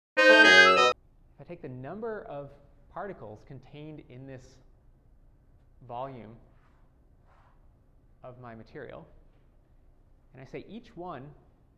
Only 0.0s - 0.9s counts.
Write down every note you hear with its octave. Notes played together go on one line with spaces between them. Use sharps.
D#4 C5
A3 G6
F#2 G#4
E6
B2 D#5